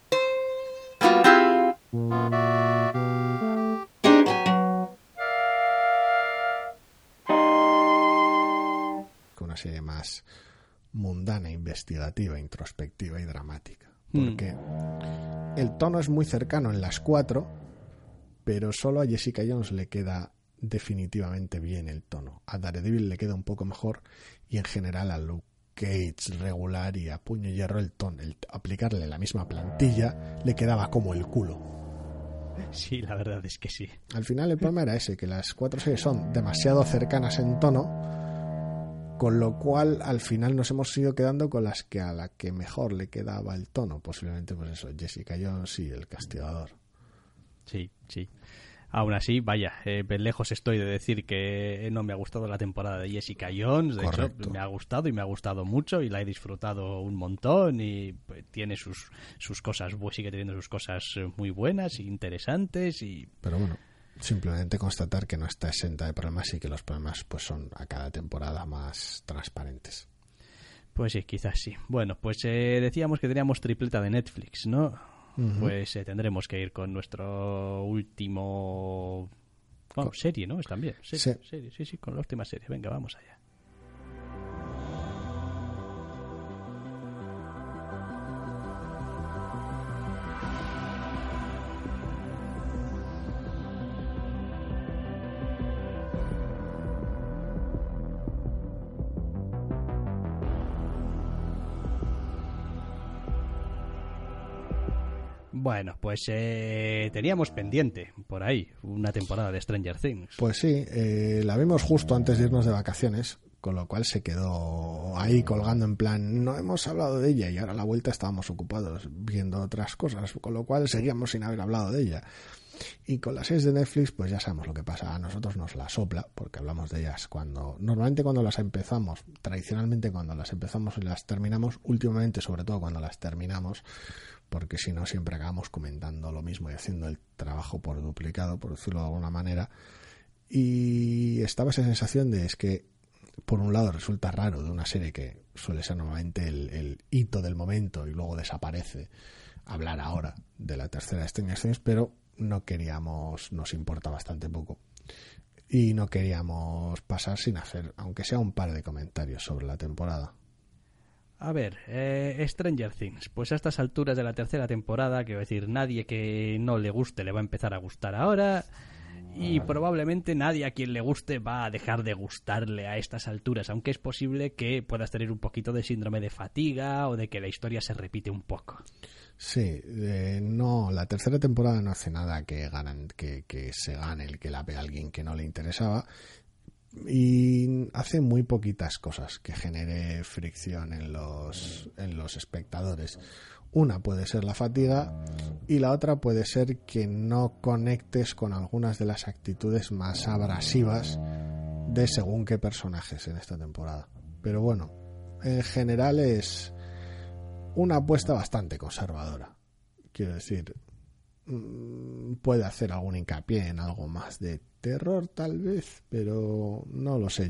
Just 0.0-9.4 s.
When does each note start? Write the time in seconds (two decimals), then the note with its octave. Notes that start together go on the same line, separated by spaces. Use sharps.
0.12 C5
1.01 G3 A#3 B3 F4 F#4
1.24 C4 E4 F4 G4 G#4 F5
1.93 A#2
2.10 F#2 B3 F4
2.32 F#4 D5 E5
2.94 B2 G4 F5
3.41 A3
3.56 G4
4.04 C4 D4 D#4 G4 G#4
4.26 F#3 G4 G#5
4.46 F#3
5.18 A#4 D5 E5 F5
7.29 G3 D#4 C6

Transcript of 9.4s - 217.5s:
con una serie más mundana, investigativa, introspectiva y dramática. Porque el tono es muy cercano en las cuatro, pero solo a Jessica Jones le queda definitivamente bien el tono. A Daredevil le queda un poco mejor y en general a Luke Cage regular y a Puño y Hierro el tono, el aplicarle la misma plantilla le quedaba como el culo. Sí, la verdad es que sí. Al final el problema era ese, que las cuatro series son demasiado cercanas en tono, con lo cual al final nos hemos ido quedando con las que a la que mejor le quedaba el tono, posiblemente pues eso, Jessica Jones y El Castigador. Sí, sí. Aún así, vaya, eh, lejos estoy de decir que no me ha gustado la temporada de Jessica Jones. De Correcto. hecho, me ha gustado y me ha gustado mucho y la he disfrutado un montón y pues, tiene sus, sus cosas, sigue teniendo sus cosas eh, muy buenas e interesantes y Pero bueno, simplemente constatar que no está exenta de problemas y que los problemas pues son a cada temporada más transparentes. Pues sí, quizás sí. Bueno, pues eh, decíamos que teníamos tripleta de Netflix, ¿no? Pues eh, tendremos que ir con nuestro último... Bueno, serie, ¿no? Es también. Serie, Sí. serie, sí, sí, con la última serie. Venga, vamos allá. Bueno, pues eh, teníamos pendiente por ahí una temporada de Stranger Things. Pues sí, eh, la vimos justo antes de irnos de vacaciones, con lo cual se quedó ahí colgando en plan, no hemos hablado de ella y ahora a la vuelta estábamos ocupados viendo otras cosas, con lo cual seguíamos sin haber hablado de ella. Y con las series de Netflix, pues ya sabemos lo que pasa. A nosotros nos la sopla, porque hablamos de ellas cuando, normalmente cuando las empezamos, tradicionalmente cuando las empezamos y las terminamos, últimamente sobre todo cuando las terminamos, porque si no siempre acabamos comentando lo mismo y haciendo el trabajo por duplicado, por decirlo de alguna manera. Y estaba esa sensación de es que, por un lado, resulta raro de una serie que suele ser normalmente el, hito del momento y luego desaparece, hablar ahora de la tercera de Stranger pero no queríamos, nos importa bastante poco. Y no queríamos pasar sin hacer, aunque sea un par de comentarios sobre la temporada. A ver, eh, Stranger Things. Pues a estas alturas de la tercera temporada, quiero decir, nadie que no le guste le va a empezar a gustar ahora. Y probablemente nadie a quien le guste va a dejar de gustarle a estas alturas, aunque es posible que puedas tener un poquito de síndrome de fatiga o de que la historia se repite un poco. Sí, eh, no, la tercera temporada no hace nada que, ganan, que, que se gane el que la vea alguien que no le interesaba y hace muy poquitas cosas que genere fricción en los, en los espectadores. Una puede ser la fatiga y la otra puede ser que no conectes con algunas de las actitudes más abrasivas de según qué personajes en esta temporada. Pero bueno, en general es una apuesta bastante conservadora. Quiero decir, puede hacer algún hincapié en algo más de terror tal vez, pero no lo sé,